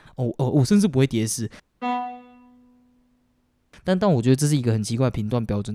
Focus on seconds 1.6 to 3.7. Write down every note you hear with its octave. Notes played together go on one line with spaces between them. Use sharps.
B3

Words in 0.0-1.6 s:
哦哦，我甚至不会蝶式。